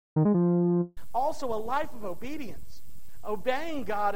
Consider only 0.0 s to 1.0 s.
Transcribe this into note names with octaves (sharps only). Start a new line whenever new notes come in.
D#3
G#3
F3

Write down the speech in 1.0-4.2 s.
also a life of obedience Obeying God